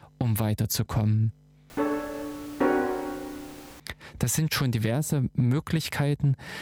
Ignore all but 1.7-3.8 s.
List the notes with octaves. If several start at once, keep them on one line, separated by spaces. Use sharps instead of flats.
D4 A4 C#5
C4 D4 F#4 A#4 B4 C#5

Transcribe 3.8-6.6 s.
Das sind schon diverse Möglichkeiten,